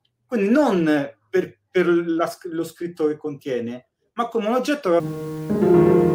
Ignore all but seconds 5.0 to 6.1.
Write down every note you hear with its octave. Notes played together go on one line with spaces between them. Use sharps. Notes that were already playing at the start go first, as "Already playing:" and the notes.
Already playing: D#3
G#3
F3
D#3
F3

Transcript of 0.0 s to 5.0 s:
quindi non per, per la, lo scritto che contiene, ma come un oggetto che ha